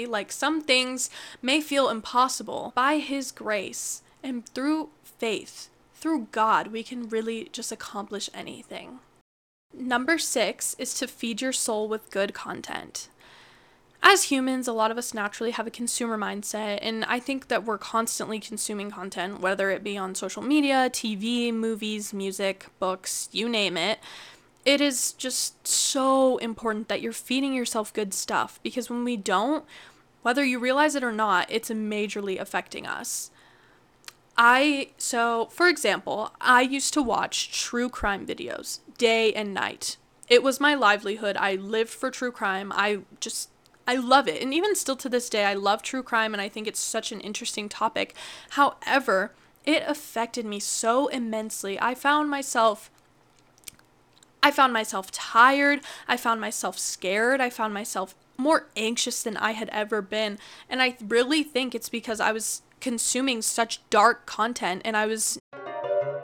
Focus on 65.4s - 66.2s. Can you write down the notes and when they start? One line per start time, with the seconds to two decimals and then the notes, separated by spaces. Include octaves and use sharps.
65.53 C#4 G4
65.66 D#4 F4 D5 A#5
65.84 G3 B4 D5 F5
66.01 C#3 B4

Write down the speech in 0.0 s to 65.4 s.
Like some things may feel impossible. By His grace and through faith, through God, we can really just accomplish anything. Number six is to feed your soul with good content. As humans, a lot of us naturally have a consumer mindset, and I think that we're constantly consuming content, whether it be on social media, TV, movies, music, books, you name it it is just so important that you're feeding yourself good stuff because when we don't, whether you realize it or not, it's majorly affecting us. I, so for example, I used to watch true crime videos day and night. It was my livelihood. I lived for true crime. I just, I love it. And even still to this day, I love true crime and I think it's such an interesting topic. However, it affected me so immensely. I found myself I found myself tired. I found myself scared. I found myself more anxious than I had ever been. And I really think it's because I was consuming such dark content and I was